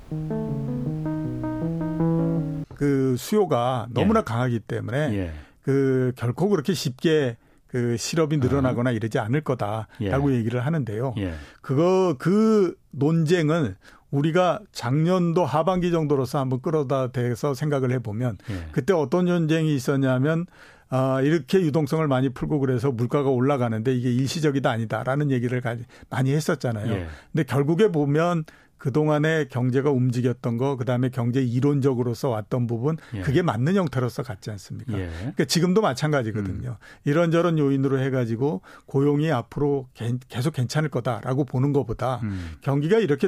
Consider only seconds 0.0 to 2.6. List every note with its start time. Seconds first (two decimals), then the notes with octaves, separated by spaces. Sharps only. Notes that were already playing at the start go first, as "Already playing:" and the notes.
0.11 D#3
0.31 A3
0.48 C#3
0.68 B3
0.86 D#3
1.06 D#4
1.25 B2
1.43 D#4
1.62 E3
1.81 D#4
2.00 E3
2.19 C#4
2.37 D#3